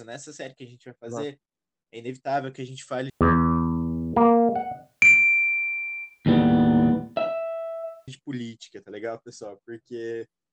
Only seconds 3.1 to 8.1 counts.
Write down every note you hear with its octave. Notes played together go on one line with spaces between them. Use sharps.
E2
A#3
F#5
D7
D#2 A2 G3 B3
E5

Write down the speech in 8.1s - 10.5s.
de política, tá legal, pessoal? Porque